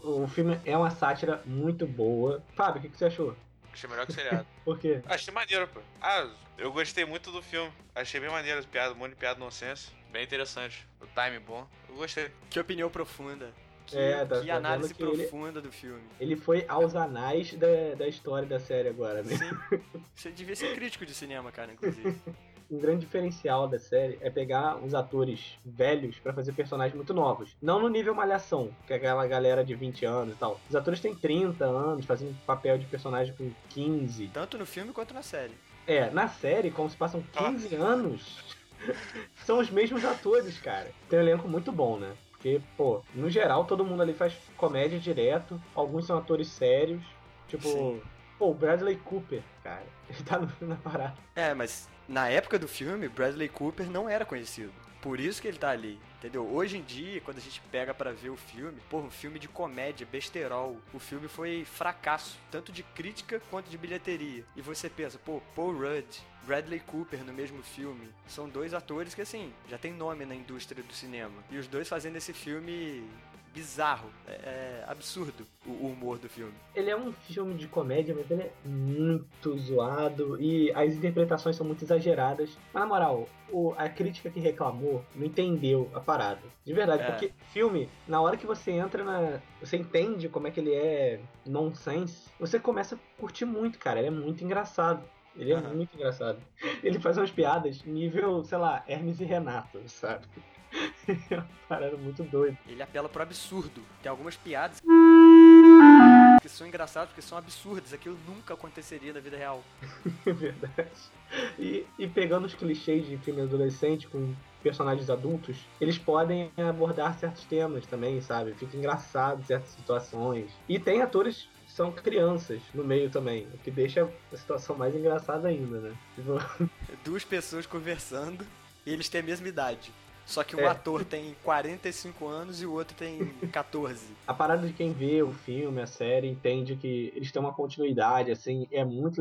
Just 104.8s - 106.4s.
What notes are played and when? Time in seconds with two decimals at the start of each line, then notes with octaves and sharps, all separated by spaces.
104.86 E4
105.62 E4
105.80 D4
105.99 B3